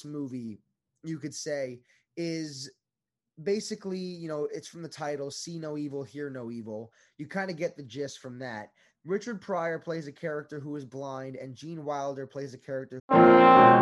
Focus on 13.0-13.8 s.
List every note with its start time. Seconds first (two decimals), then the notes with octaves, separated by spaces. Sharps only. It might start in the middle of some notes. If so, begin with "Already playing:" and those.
13.11 A#1 A#2 F3 A#3 C4 C#4
13.54 C#2 B2 G#3 C#4